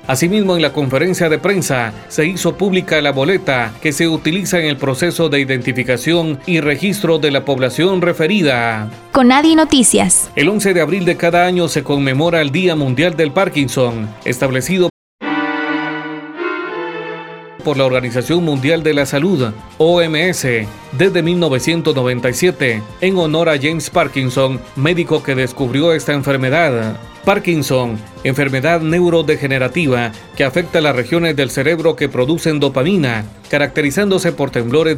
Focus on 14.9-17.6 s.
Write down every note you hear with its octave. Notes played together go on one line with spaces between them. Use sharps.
D#3 D4 F#5 B5
D#4 F4 F#4 G#4 F5
E3 A4 A5